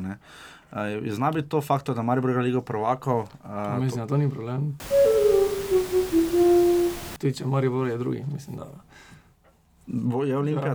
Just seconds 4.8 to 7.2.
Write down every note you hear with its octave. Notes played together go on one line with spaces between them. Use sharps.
C#5
A4
G#4
G4
F#4
F#4
E4
F4